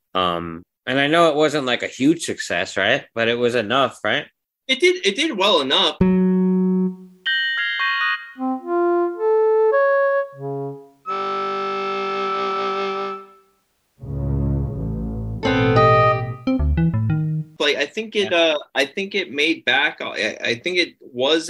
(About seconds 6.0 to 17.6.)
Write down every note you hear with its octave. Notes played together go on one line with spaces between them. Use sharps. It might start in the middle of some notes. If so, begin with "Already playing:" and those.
F#3
G6 A#6 F#7 G7
F6 G#6 C7 F7
C#6 G6 A#6 D#7
D#6 F#6 A#6 D#7
C4
F4
A4
C#5
C#3
G3 E6
C#2 A2 C#3
A1
A1 B2 B3 C4 A4
G4 D#5
C4
D2
E3
A2
D#3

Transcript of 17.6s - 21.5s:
Like I think it uh I think it made back I, I think it was